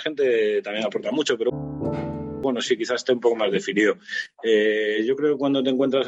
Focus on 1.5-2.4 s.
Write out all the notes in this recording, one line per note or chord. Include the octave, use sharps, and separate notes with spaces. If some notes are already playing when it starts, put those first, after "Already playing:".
Already playing: D2 D3 C4
E2 D3 A3 D4 A4